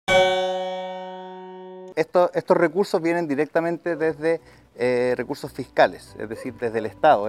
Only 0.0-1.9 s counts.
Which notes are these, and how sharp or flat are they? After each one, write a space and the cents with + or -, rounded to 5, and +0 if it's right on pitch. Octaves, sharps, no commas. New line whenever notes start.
F#3 +0 F#5 +40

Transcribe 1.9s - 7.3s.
estos recursos vienen directamente desde recursos fiscales, es decir, desde el Estado.